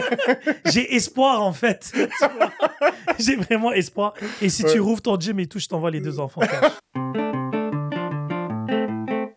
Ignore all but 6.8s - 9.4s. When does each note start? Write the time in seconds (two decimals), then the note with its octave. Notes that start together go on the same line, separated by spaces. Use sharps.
6.95 C3
7.15 A3 D4
7.33 C3
7.53 A3 D4
7.72 D3
7.92 F3 D4
8.11 D3
8.30 F3 D4
8.50 A2
8.69 A3 C4
8.88 A2
9.08 A3 C4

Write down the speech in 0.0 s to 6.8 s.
J'ai espoir, en fait. J'ai vraiment espoir. Et si tu rouvres ton gym et tout, je t'envoie les deux enfants.